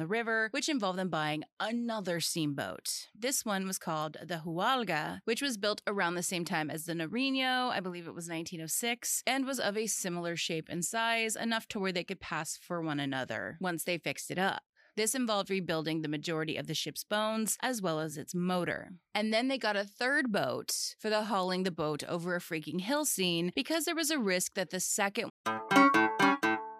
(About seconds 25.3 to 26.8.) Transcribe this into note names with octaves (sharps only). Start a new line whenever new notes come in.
A2
G3 C#4
A2
G3 C#4
A2